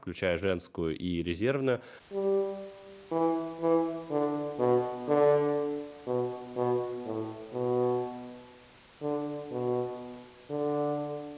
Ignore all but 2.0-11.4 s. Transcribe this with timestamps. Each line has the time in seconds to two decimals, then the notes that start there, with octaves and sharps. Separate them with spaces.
2.12 G3
3.11 E3
3.61 E3
4.10 D3
4.59 B2
5.08 D3
6.07 B2
6.56 B2
7.06 A2
7.54 B2
9.02 D3
9.51 B2
10.50 D3